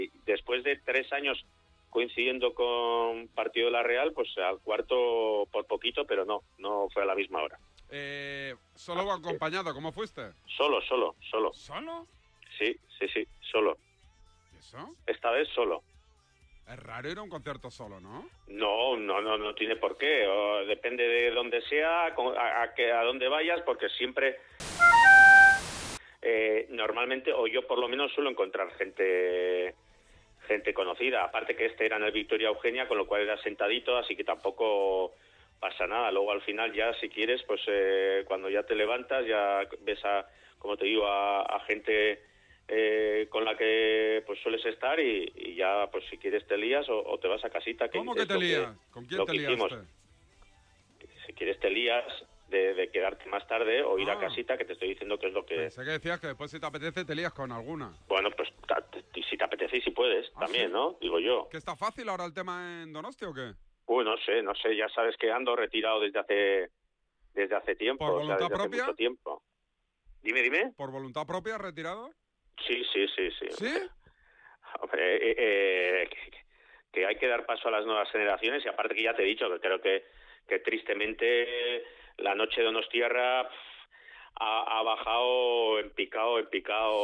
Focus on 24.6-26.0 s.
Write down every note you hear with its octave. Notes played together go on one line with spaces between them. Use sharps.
F5
A#5
G5